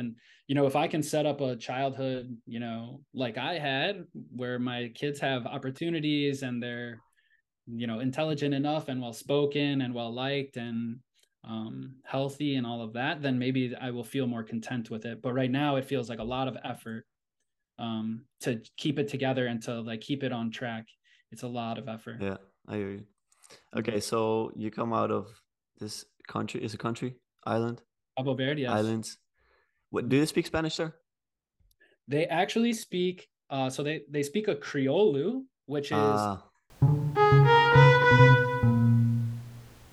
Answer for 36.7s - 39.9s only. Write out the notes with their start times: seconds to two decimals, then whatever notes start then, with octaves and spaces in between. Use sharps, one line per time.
36.82 C#3
36.88 D3
37.17 G#4
37.32 C#3
37.46 A#4
37.75 C#3 B4
38.04 B4
38.11 B2
38.19 C3
38.63 A#2